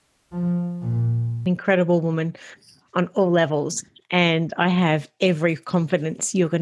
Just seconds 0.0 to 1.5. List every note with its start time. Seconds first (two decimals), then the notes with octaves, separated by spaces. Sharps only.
0.32 F3
0.81 A#2